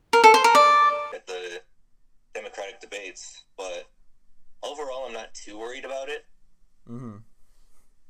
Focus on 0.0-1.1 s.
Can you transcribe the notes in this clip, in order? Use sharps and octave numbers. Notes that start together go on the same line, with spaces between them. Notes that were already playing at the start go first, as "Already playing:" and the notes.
A#4
A4
C5
A#4
D5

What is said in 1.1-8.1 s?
at the Democratic debates. But overall, I'm not too worried about it. Mm-hmm.